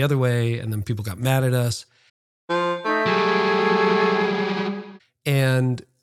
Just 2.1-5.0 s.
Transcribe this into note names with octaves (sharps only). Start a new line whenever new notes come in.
F3
A3 D#4 E5 G6
F#3 G3 G#4